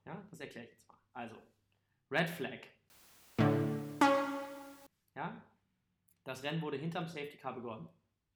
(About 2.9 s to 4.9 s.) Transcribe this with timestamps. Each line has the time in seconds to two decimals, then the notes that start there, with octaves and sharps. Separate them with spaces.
3.39 A2 D3
4.01 C#4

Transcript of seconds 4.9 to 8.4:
Ja? Das Rennen wurde hinterm Safety Car begonnen.